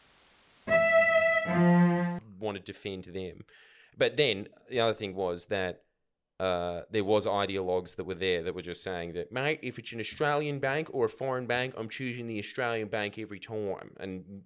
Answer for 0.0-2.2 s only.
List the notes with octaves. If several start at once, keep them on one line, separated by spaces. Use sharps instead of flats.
E5
F3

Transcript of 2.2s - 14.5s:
you want to defend them? But then the other thing was that uh, there was ideologues that were there that were just saying that, mate, if it's an Australian bank or a foreign bank, I'm choosing the Australian bank every time, and